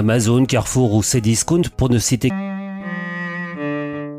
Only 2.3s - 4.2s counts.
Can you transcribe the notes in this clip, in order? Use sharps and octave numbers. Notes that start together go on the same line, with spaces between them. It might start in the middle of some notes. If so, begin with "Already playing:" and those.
Already playing: G3
F3
D3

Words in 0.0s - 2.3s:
Amazon, Carrefour ou Cdiscount, pour ne citer